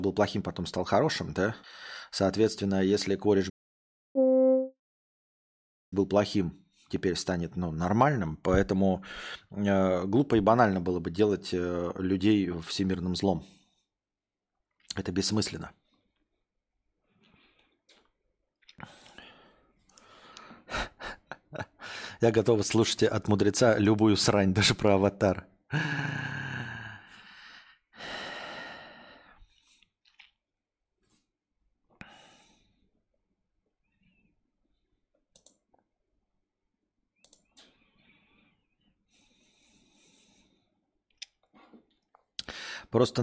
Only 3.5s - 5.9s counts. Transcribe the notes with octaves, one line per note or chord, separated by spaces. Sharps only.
C4